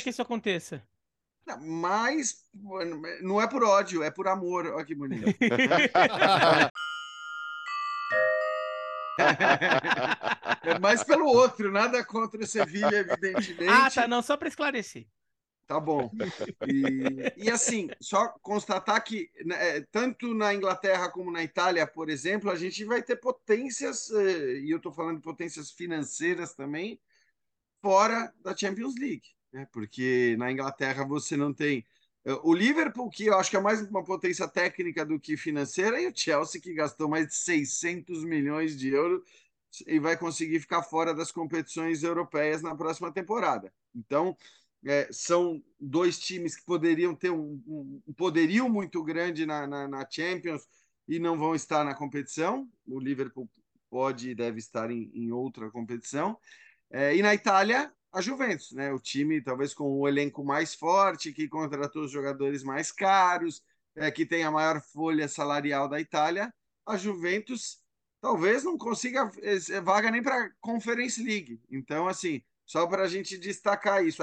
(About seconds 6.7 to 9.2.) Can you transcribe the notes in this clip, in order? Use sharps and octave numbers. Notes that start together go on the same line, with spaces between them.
D#6 F6 F#7
D6 B6
C5 D#5 A#6
D#6